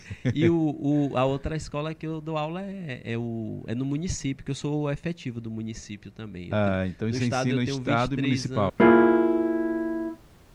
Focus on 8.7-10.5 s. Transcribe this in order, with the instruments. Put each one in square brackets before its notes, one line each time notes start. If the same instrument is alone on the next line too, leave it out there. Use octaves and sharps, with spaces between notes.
[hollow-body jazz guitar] A#3 E4 F4 G#4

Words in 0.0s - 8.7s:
e o, o, a outra escola que eu dou aula é, é, o, é no município, que eu sou o efetivo do município também. Ah, tenho, então isso ensina no estado e municipal.